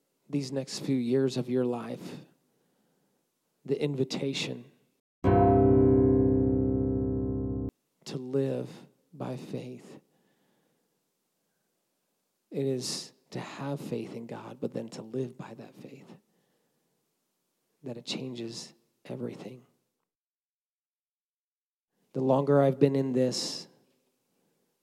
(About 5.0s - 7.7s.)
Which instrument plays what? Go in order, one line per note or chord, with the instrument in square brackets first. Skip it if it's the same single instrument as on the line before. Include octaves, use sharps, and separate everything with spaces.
[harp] C2 G2 A#2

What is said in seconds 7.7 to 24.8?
to live by faith, it is to have faith in God, but then to live by that faith, that it changes everything. The longer I've been in this,